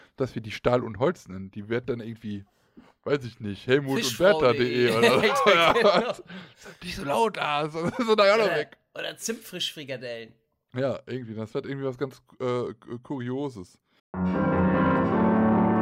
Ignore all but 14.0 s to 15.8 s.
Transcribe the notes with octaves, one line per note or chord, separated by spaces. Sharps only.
F#2
D#3 G3 C4
F#2
D#3 G3 C4
A2
F#3 A3 D4
A2
F#3 A3 D4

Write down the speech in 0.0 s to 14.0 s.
dass wir die Stahl und Holz nennen. Die wird dann irgendwie, weiß ich nicht, Helmut und. Bertha.de oder so. Ja, genau. Nicht so laut so, so da ja noch Oder, weg. oder Zimtfrischfrikadellen. Ja, irgendwie, das wird irgendwie was ganz äh, Kurioses.